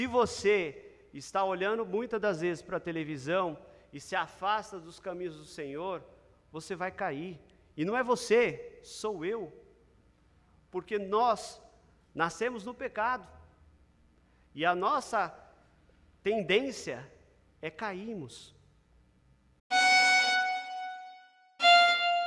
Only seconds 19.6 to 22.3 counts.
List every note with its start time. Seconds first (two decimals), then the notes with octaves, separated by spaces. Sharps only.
19.73 F#5
21.61 F5